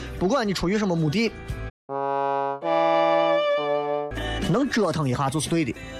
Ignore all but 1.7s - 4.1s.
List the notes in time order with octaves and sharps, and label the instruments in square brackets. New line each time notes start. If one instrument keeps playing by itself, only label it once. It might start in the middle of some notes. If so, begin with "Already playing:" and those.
[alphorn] C#3
[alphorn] E3 [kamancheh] D5
[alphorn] D3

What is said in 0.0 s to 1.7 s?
不管你出于什么目的，